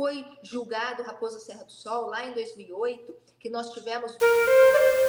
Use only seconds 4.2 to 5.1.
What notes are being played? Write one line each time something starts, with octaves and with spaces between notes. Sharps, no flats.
A#4
C5
D5
C5